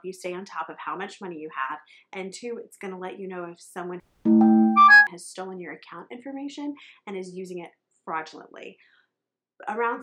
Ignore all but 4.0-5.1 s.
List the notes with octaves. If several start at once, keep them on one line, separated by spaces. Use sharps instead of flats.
A3 E4
G5
D6
G#5